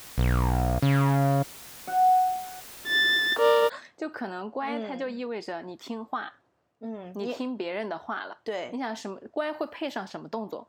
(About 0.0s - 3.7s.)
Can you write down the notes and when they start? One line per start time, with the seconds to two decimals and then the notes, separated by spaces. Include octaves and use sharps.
0.18 B1
0.82 C#3
1.87 F#5
2.88 A6
3.37 A#4 D5